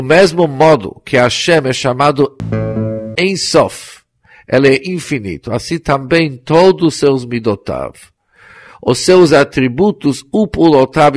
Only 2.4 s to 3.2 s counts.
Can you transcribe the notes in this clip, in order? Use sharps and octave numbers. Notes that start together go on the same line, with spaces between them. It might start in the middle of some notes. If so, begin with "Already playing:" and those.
Already playing: A1
A2
A2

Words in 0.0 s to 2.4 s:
mesmo modo que Hashem é chamado